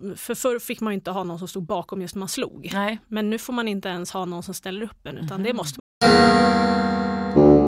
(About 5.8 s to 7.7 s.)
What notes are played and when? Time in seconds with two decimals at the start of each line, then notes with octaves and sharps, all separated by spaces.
6.02 E2 G2 A#3
7.35 D2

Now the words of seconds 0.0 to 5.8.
för förr fick man ju inte ha någon som stod bakom just när man slog. Nej. Men nu får man inte ens ha någon som ställer upp en utan det måste